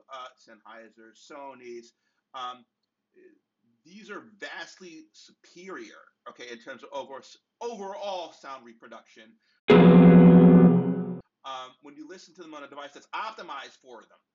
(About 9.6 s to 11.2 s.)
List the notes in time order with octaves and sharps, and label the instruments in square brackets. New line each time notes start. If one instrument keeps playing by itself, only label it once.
[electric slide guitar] C3 F3 F#3 B3 G#4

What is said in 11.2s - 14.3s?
Um, when you listen to them on a device that's optimized for them.